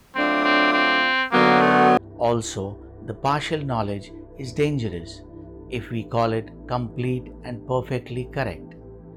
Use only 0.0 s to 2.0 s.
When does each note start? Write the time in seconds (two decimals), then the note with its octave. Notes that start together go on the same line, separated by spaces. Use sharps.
0.15 F#3 A3 C4 D4 F4
0.44 C4
0.73 C4
1.32 F#2 D3 F#3 A#3 B3
1.61 A3